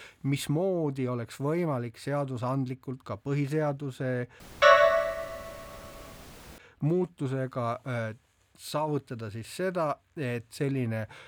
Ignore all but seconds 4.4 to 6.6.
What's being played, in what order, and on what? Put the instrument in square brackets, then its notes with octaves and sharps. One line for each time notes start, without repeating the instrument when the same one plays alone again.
[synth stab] C#5 D5 E5 F#6 A#6 B6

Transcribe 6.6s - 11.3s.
muutusega äh, saavutada siis seda, et selline